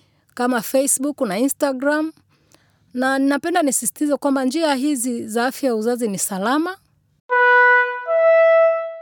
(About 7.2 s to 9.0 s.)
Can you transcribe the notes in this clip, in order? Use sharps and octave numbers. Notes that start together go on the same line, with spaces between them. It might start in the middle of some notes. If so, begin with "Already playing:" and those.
B4
E5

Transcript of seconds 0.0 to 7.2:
kama Facebook na Instagram, na ninapenda nisisitize kwamba njia hizi za afya ya uzazi ni salama